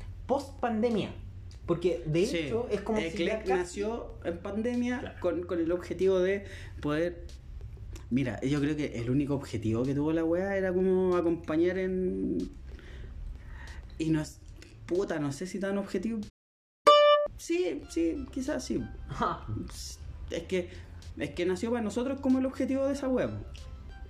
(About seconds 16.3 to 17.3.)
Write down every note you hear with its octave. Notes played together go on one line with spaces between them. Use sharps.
D5